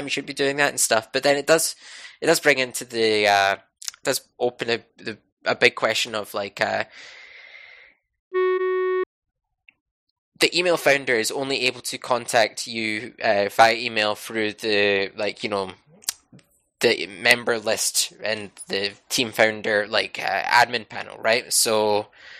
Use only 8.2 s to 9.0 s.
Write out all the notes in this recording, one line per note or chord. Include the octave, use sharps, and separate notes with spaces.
F#4
F#4